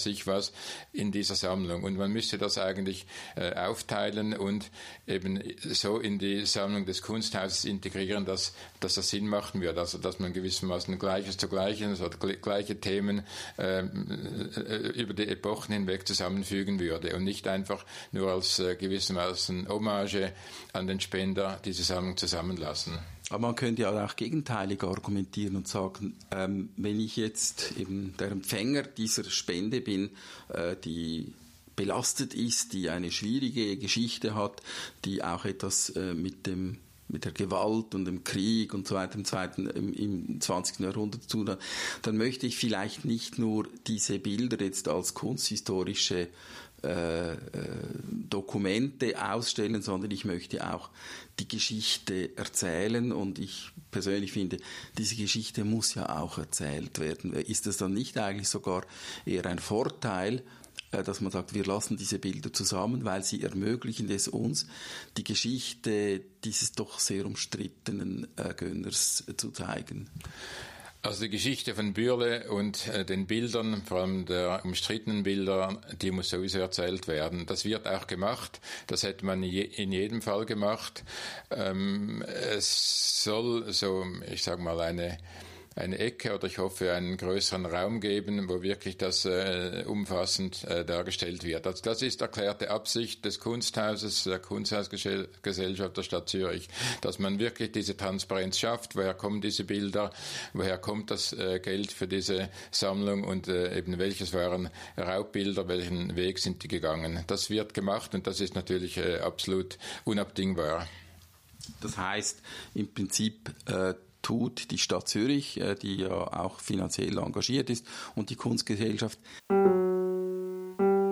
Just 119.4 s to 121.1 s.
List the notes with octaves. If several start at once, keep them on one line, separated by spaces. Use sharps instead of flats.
G3
F#3
G3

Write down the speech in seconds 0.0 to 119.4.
ich was in dieser Sammlung. Und man müsste das eigentlich äh, aufteilen und eben so in die Sammlung des Kunsthauses integrieren, dass, dass das Sinn machen wird, also dass man gewissermaßen Gleiches zu Gleichen, also gleiche Themen ähm, äh, über die Epoche Epochen hinweg zusammenfügen würde und nicht einfach nur als äh, gewissermaßen Hommage an den Spender diese Sammlung zusammenlassen. Aber man könnte ja auch gegenteilig argumentieren und sagen, ähm, wenn ich jetzt eben der Empfänger dieser Spende bin, äh, die belastet ist, die eine schwierige Geschichte hat, die auch etwas äh, mit dem mit der Gewalt und dem Krieg und so weiter im, zweiten, im, im 20. Jahrhundert zu tun dann möchte ich vielleicht nicht nur diese Bilder jetzt als kunsthistorische äh, äh, Dokumente ausstellen, sondern ich möchte auch die Geschichte erzählen und ich persönlich finde, diese Geschichte muss ja auch erzählt werden. Ist das dann nicht eigentlich sogar eher ein Vorteil, dass man sagt, wir lassen diese Bilder zusammen, weil sie ermöglichen es uns, die Geschichte dieses doch sehr umstrittenen äh, Gönners zu zeigen. Also die Geschichte von Bürle und äh, den Bildern, vor allem der umstrittenen Bilder, die muss sowieso erzählt werden. Das wird auch gemacht. Das hätte man je, in jedem Fall gemacht. Ähm, es soll so, ich sage mal, eine eine Ecke oder ich hoffe einen größeren Raum geben, wo wirklich das äh, umfassend äh, dargestellt wird. Also das ist erklärte Absicht des Kunsthauses, der Kunsthausgesellschaft der Stadt Zürich, dass man wirklich diese Transparenz schafft. Woher kommen diese Bilder? Woher kommt das äh, Geld für diese Sammlung und äh, eben welches waren Raubbilder? Welchen Weg sind die gegangen? Das wird gemacht und das ist natürlich äh, absolut unabdingbar. Das heißt im Prinzip äh, tut die Stadt Zürich, äh, die ja auch finanziell engagiert ist, und die Kunstgesellschaft,